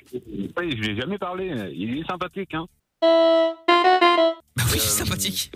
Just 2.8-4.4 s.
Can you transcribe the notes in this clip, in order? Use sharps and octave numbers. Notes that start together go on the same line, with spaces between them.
E4
F4
F#4
F4
E4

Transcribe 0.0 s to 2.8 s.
Oui, je lui ai jamais parlé. Il est sympathique, hein.